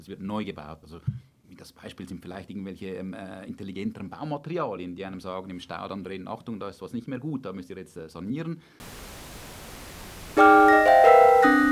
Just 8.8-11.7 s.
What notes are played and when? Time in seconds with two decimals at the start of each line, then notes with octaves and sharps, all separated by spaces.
10.37 D#4 G#4 D5 G5 D6 F6
10.68 D#5 A#6
10.86 C5 E5 F5 G5
11.04 A#4 B4 G5 E6 B6
11.43 C4 D4 D#6 F#6 A#6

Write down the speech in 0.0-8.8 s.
Es wird neu gebaut. Also wie das Beispiel sind vielleicht irgendwelche ähm, äh, intelligenteren Baumaterialien, die einem sagen im Stau dann drin, Achtung, da ist was nicht mehr gut, da müsst ihr jetzt äh, sanieren,